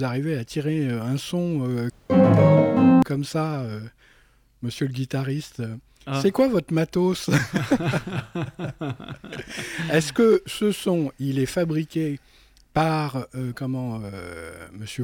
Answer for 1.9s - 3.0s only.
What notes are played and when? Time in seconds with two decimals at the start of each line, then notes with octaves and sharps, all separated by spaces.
2.10 F#3 C4 C#4 C5
2.23 A2 D3 E3 F3 C#4 E4
2.36 D#3 A4 C#5
2.57 A#3
2.76 F3 C4